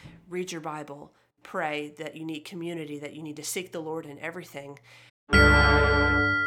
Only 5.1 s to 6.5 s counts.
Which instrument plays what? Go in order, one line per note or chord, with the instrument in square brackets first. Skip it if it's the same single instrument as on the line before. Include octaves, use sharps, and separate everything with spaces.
[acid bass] C#2 [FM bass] G2 [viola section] D3 [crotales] F6 B6